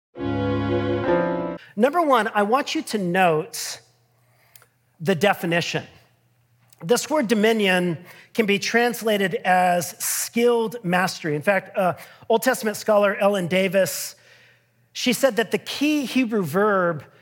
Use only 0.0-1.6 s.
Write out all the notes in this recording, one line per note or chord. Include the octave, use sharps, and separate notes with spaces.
D2 G#2 C#4 F4 B4
F3 C4 D4 E4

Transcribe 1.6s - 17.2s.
Number one, I want you to note the definition. This word dominion can be translated as skilled mastery. In fact, uh, Old Testament scholar Ellen Davis, she said that the key Hebrew verb